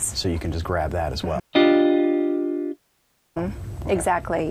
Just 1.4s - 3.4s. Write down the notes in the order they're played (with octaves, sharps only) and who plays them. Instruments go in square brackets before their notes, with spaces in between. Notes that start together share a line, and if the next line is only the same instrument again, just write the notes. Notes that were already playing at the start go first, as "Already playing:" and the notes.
[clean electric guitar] D4 F4 G4 D#5